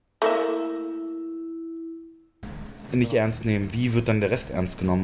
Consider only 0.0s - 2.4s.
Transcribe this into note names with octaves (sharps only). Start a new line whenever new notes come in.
A3 A#3 E4 E5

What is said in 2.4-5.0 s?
nicht ernst nehmen, wie wird dann der Rest ernst genommen?